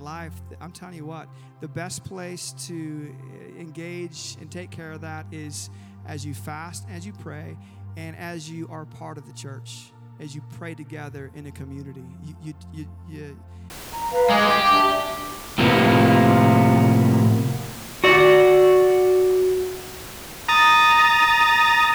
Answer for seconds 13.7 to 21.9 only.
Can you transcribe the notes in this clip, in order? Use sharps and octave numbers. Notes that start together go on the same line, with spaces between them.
A#5
B4 F5 A#5
G#3 D6
G4
D4 E5
A2 C3 F3 A#3 B3
F#4 D5
A#5 D#6 A6